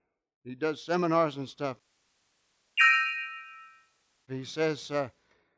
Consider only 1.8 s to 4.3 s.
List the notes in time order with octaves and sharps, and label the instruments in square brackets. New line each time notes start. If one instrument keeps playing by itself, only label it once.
[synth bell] E6 G6 A#6 D7 D#7 F7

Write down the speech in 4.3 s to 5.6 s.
He says uh,